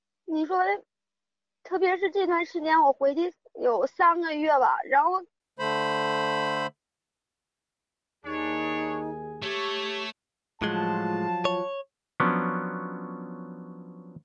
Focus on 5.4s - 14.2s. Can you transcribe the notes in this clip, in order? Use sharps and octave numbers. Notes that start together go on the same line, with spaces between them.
D3 A3 C5 B5
D#2 D4 D#4 G#4 C#5 G#5
A3 G4 A4 C#5
A2 F3 F#3 G#3 F4 F#5 A5
C#5
F3 F#3 B3 C#4 D4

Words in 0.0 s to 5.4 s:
你说。特别是这段时间，我回去有三个月吧，然后